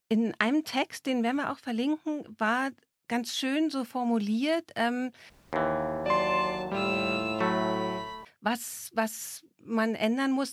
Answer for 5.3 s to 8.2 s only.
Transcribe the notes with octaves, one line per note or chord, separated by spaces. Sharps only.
D#2 E3
F#3 D5 A5 C6
A2 G3 F4 E6
F#3 A3 B5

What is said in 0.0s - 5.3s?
In einem Text, den werden wir auch verlinken, war ganz schön so formuliert, ähm,